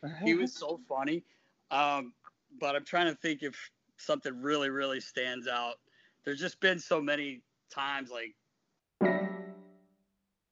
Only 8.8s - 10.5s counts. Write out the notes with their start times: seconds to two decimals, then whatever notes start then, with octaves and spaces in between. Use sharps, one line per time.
9.01 F#3 G3 D4 E5 A#6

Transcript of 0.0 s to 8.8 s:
he was so funny. Um, but I'm trying to think if something really, really stands out. There's just been so many times, like,